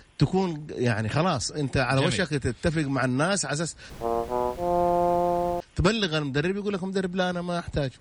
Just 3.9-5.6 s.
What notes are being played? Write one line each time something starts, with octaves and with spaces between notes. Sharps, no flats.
A#2
B2
F3